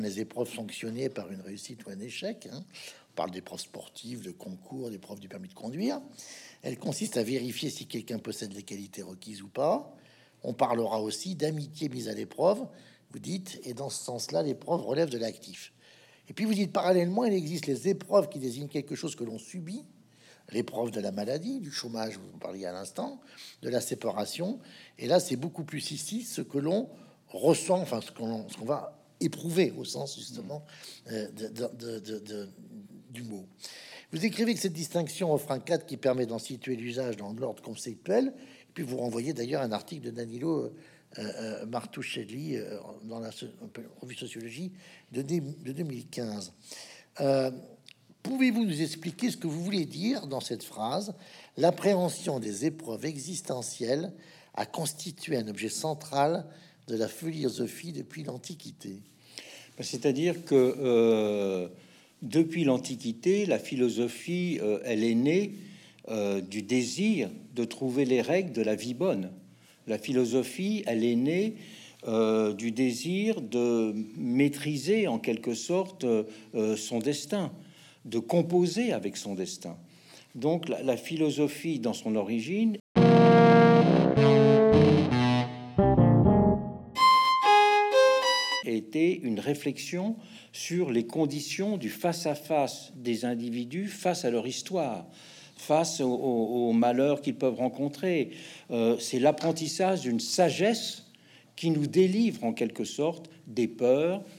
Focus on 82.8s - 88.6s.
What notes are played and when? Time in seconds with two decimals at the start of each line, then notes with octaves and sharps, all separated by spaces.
82.96 C3 E3 F#3 A#3
83.84 C2
84.17 C#3 A3
84.72 F#2 D3 D#3
85.11 B2
85.78 C2 G3
85.97 A#2 D3 F3
86.24 F1 G3 G#3 A#3
86.96 C6
87.43 G#4
87.93 C5
88.24 B5